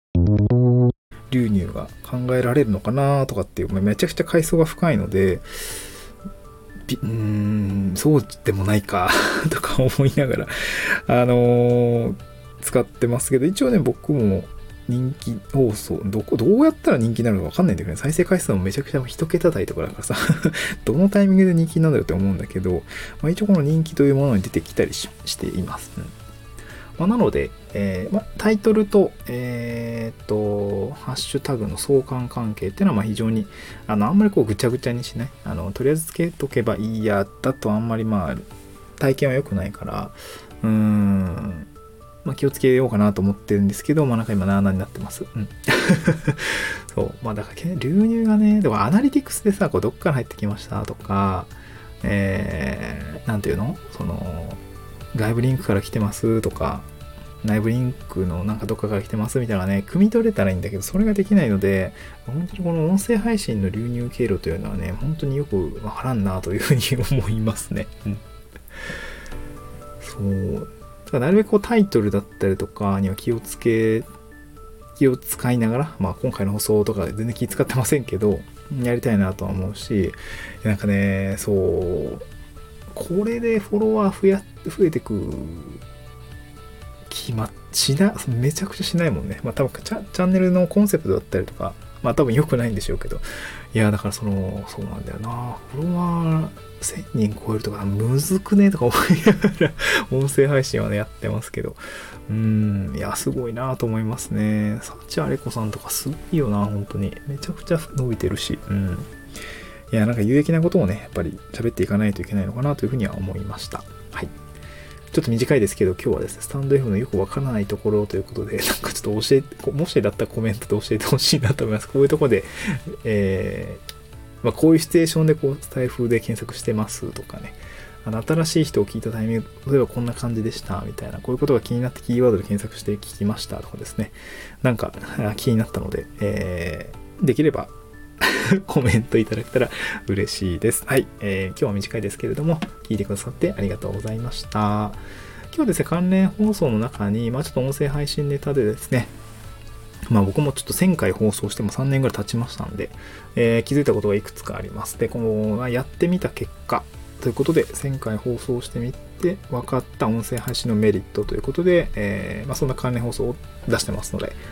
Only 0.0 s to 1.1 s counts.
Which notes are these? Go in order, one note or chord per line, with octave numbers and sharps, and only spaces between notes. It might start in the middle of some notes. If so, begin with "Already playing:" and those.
F2
G#2
G#2
B2